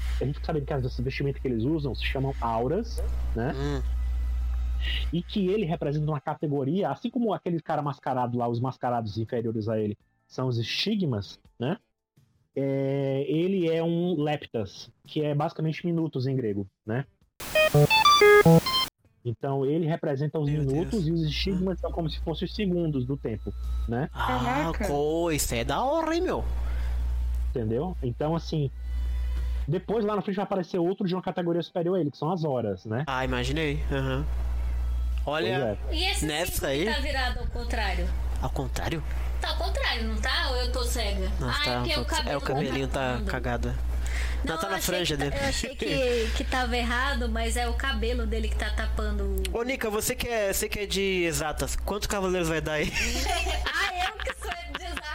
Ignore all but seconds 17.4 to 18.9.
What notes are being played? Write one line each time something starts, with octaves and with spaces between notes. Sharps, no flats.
D#5
D3
A5
D6
G#4
E3
C6